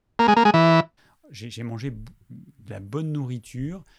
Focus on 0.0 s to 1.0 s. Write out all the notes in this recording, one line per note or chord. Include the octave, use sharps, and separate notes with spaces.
A#3
G#3
A#3
G#3
E3